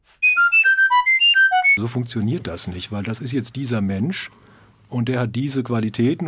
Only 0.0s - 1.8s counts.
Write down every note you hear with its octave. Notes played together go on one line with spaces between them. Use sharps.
D#7
F6
E7
G6
G6
B5
C7
F7
G6
F#5
C#7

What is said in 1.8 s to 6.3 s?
so funktioniert das nicht, weil das ist jetzt dieser Mensch und der hat diese Qualitäten